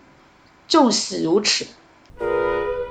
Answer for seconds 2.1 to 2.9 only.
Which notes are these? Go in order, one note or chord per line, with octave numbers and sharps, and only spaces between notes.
A#2 G#4 A#4 B4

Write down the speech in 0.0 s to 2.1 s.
纵使如此，